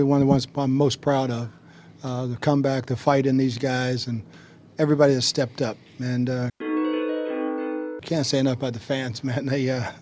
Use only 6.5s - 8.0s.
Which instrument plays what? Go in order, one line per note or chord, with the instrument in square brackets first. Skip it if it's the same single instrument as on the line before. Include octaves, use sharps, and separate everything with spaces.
[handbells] B3 D#4 F#4 A4
B4
C5
D#4 A4 B4
C5
D#5
C4 D#4 F#4 A4 B4
A4
D#4 A4 B4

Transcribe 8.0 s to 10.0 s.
can't say enough about the fans, man. They uh,